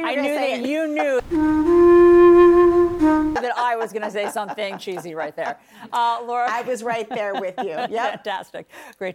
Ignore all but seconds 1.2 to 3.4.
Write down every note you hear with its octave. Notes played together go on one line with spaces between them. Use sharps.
F4
D#4
F4
D#4